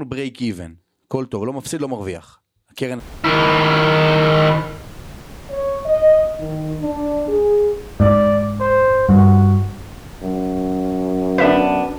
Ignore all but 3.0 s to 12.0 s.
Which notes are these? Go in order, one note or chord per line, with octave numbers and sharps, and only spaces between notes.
D#3 E4
C#5
D#5
D#3
D4
G#4
G#2 D5
C5
G2 F#4
F#2
B3 D4 B4 E5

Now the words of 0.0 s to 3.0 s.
break even, הכל טוב, לא מפסיד, לא מרוויח, הקרן